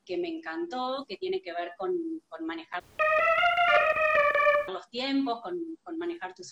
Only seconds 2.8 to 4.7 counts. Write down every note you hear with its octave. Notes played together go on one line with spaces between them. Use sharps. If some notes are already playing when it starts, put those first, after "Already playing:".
D#5
E5
F5
F5
D5
D#5
D#5
D5
D5